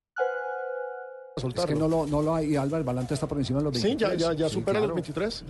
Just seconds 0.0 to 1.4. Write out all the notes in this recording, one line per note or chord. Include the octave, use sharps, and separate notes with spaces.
B4 C5 F#5 G#5 F6 F#6